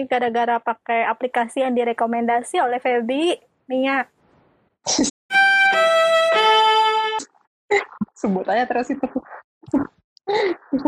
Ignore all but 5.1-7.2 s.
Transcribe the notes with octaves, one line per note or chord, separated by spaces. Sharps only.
G5
E5
A4